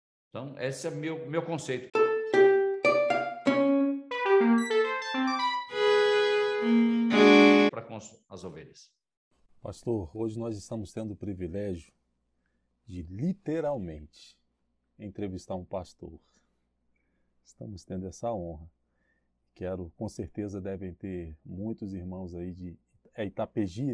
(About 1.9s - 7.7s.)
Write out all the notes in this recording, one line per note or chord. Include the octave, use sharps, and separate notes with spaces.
A4
G4
D5
F5
C#4
B4
G4
A#3
B6
A4
C5
A5
C4
D6
B5
G#4 B4
A#3
G#3 D4 F#4